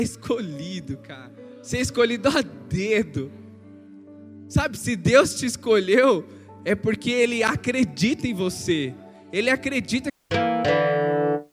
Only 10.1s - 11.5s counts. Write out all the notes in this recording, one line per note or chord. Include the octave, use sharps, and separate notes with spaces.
E3 A#3
D3 E3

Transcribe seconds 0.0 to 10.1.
é escolhido, cara. Você é escolhido a dedo. Sabe, se Deus te escolheu, é porque Ele acredita em você. Ele acredita